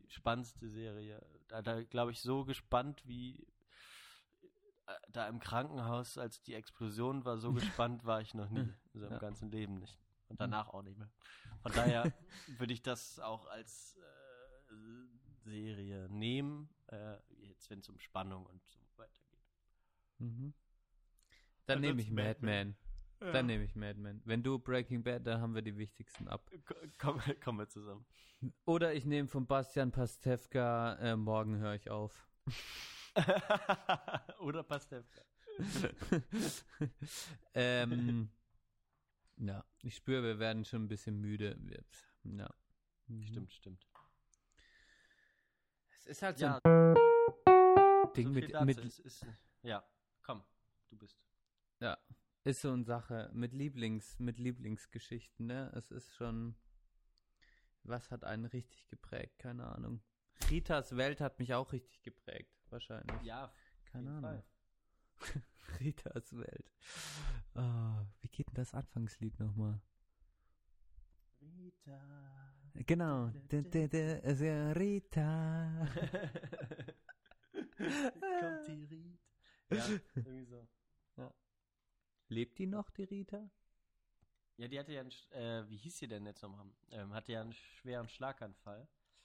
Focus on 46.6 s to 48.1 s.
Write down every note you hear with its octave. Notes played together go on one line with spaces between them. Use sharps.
E3
A#4
F#4
G4